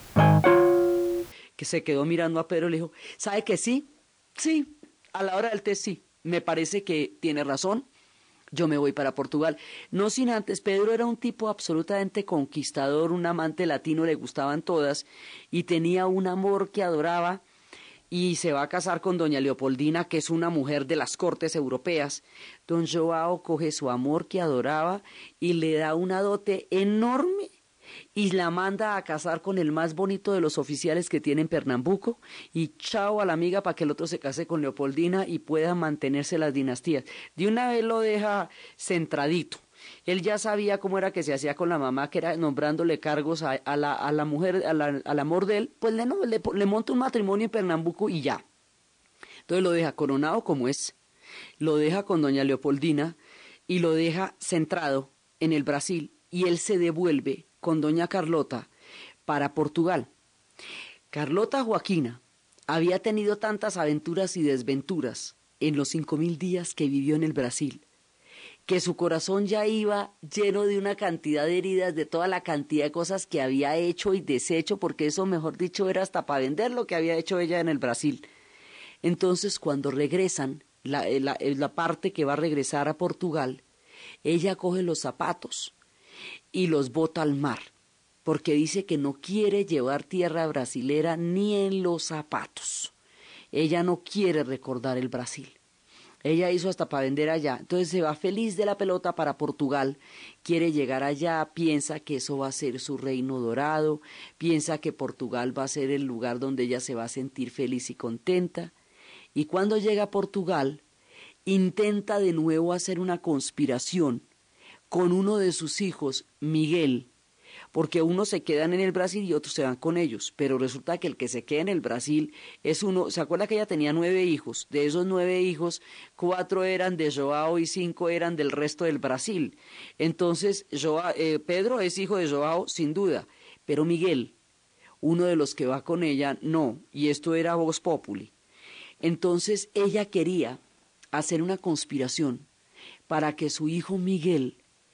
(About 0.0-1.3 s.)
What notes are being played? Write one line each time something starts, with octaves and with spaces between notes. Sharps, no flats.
G#2 D#3 D#5 G#5
F4 C#5 F#5